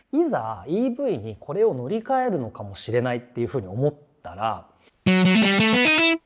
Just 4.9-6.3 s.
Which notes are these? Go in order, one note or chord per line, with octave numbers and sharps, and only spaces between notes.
F#3
F#3
A3
G3
A3
B3
D#4
E4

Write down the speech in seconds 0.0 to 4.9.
いざ EV にこれを乗り換えるのかもしれないっていうふうに思ったら